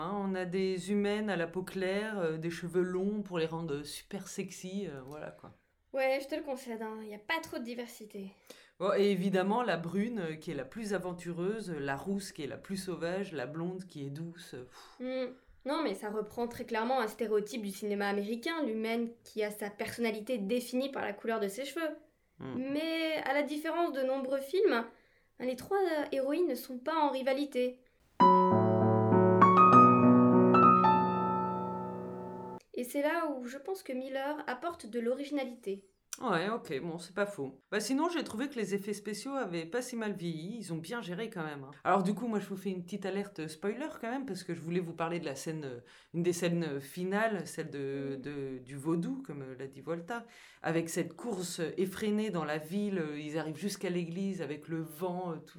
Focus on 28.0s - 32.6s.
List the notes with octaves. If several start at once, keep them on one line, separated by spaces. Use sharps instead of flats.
F#3 B5
A2
A2
F#3
F#3 C#6
D#6
B2 D#6
B2
F#3
E6
F#3 D#6
A5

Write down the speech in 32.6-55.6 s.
Et c'est là où je pense que Miller apporte de l'originalité. Ouais, ok, bon, c'est pas faux. Bah sinon, j'ai trouvé que les effets spéciaux avaient pas si mal vieilli, ils ont bien géré quand même. hein. Alors du coup, moi je vous fais une petite alerte spoiler quand même, parce que je voulais vous parler de la scène, euh, une des scènes euh, finales, celle de, du vaudou, comme euh, l'a dit Volta, avec cette course effrénée dans la ville, ils arrivent jusqu'à l'église avec le vent,